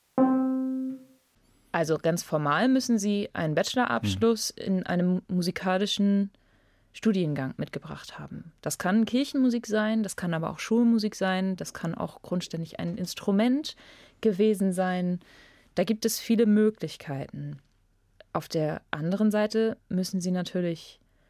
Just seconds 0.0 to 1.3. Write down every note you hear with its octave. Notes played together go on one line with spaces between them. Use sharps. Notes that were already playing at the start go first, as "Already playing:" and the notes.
C4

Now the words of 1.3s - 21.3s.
Also ganz formal müssen Sie einen Bachelorabschluss in einem musikalischen Studiengang mitgebracht haben. Das kann Kirchenmusik sein, das kann aber auch Schulmusik sein, das kann auch grundständig ein Instrument gewesen sein. Da gibt es viele Möglichkeiten. Auf der anderen Seite müssen Sie natürlich,